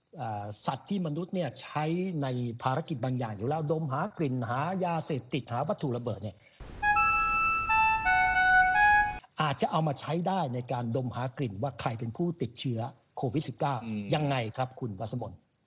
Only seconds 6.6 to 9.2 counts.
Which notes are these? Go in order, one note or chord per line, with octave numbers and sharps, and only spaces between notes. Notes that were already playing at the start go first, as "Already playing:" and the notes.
G#5
E6
A5
F#5
F#5
G#5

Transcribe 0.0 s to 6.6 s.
สัตว์ที่มนุษย์เนี่ยใช้ในภารกิจบางอย่างอยู่แล้ว ดมหากลิ่นหายาเสพติดหาวัตถุระเบิดเนี่ย